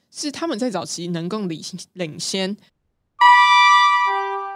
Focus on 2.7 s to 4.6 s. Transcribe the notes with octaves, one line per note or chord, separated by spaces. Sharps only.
B5 D6
G4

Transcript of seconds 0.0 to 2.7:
是他们在早期能够领领先